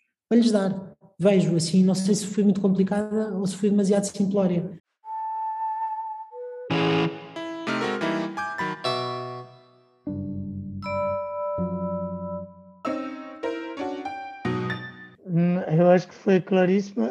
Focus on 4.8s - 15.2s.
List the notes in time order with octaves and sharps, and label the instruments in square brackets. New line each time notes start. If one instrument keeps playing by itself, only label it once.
[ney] A5
B4
[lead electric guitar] E3 C#4 [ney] G#4
[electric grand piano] E4
C3 A3 C4 D#4 F6
G#3 C4 F#4 A4 A#4
E3 G3 A#3 D#4 E4
G#5 D6 G6
D#3 F#3 B5 A6
[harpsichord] B2 E5 D6
[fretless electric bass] F#1 G2 D4
[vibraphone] D5 B5 E6
[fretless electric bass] F#2 F3 F#3
[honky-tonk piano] C4 C#4 D#4 E6
E4 A#4 C5
C#4 D4 F#4
G5
G#2 B2 F#3
A6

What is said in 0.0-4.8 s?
para lhes dar. Vejo assim, não sei se foi muito complicada ou se foi demasiado simplória.